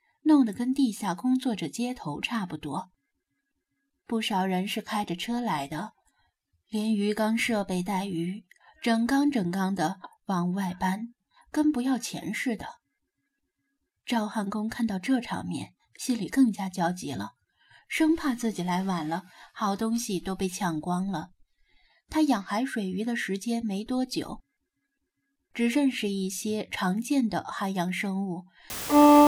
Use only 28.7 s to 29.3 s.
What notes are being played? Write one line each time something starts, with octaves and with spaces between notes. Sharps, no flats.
D4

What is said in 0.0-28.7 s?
弄得跟地下工作者接头差不多。不少人是开着车来的，连鱼缸设备带鱼，整缸整缸的往外搬，跟不要钱似的。赵汉公看到这场面，心里更加焦急了，生怕自己来晚了，好东西都被抢光了。他养海水鱼的时间没多久。只认识一些常见的海洋生物。